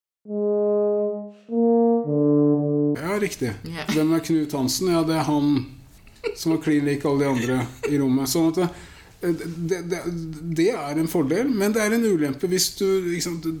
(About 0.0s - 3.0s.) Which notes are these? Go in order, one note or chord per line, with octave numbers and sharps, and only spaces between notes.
G#3
A#3
D3
D3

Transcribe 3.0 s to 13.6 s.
Ja, riktig. Yeah. Hvem er Knut Hansen? Ja, det er han som var klin lik alle de andre i rommet. Sånn at det, det, det, det, er en fordel, men det er en ulempe hvis du liksom,